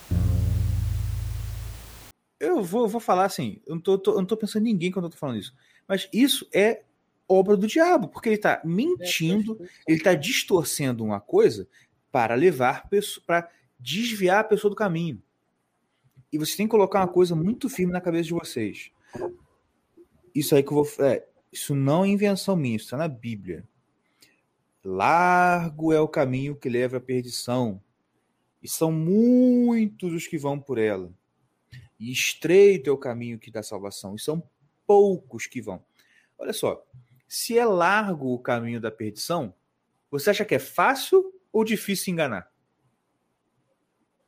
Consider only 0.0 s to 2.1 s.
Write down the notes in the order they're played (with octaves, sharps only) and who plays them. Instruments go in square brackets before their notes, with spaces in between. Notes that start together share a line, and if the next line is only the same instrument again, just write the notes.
[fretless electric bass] A1 F2